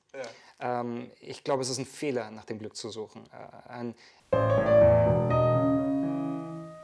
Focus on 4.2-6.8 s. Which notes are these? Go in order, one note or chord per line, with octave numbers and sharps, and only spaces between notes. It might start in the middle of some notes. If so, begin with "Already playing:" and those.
A1 C5
C#5
A2
D5
E2
E1
E1 D#5
C#3
C#3
E3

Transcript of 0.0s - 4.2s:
Ja. Ähm, ich glaube, es ist ein Fehler, nach dem Glück zu suchen. Äh, ein,